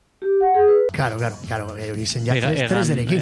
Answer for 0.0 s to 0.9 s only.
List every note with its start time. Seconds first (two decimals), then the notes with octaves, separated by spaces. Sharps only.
0.22 G4
0.41 F#5
0.54 G#4
0.68 B4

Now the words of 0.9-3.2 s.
Claro, claro, claro, eh, hori zen ja, tres, tres derekin.